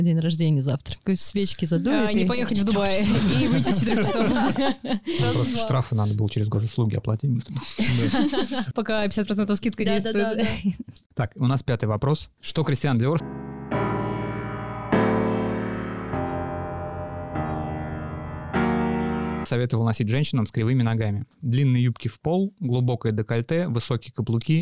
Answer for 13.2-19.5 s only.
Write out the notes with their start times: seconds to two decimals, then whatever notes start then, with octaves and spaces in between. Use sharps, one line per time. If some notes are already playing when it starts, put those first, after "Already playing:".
Already playing: C#2 C3 E3
13.71 A#1 G#2 D#3 G3
14.92 A1 A2 F#3 A3 C4
16.12 F#1 F2 C3
17.34 F1 D#2 D#3
18.54 D#2 D#3 F#3 A#3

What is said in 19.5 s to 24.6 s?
советовал носить женщинам с кривыми ногами? Длинные юбки в пол, глубокое декольте, высокие каблуки